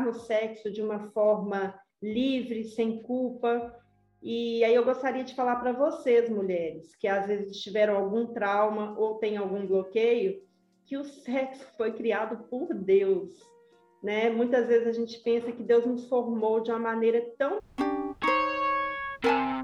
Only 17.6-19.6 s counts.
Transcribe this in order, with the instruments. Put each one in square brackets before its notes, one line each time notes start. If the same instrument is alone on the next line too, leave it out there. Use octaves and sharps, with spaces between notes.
[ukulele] C#4 D4 G4
[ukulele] D#4 C5 [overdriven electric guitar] C#5
[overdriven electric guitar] C3 [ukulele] A#4 G#5 A5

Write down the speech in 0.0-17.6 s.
no sexo de uma forma livre, sem culpa, e aí eu gostaria de falar para vocês, mulheres, que às vezes tiveram algum trauma ou têm algum bloqueio, que o sexo foi criado por Deus. Né? Muitas vezes a gente pensa que Deus nos formou de uma maneira tão